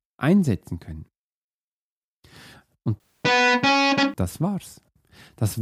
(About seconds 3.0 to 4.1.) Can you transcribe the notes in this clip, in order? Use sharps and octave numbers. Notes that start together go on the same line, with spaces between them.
B3
C#4
C#4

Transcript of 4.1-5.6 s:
das war's. Das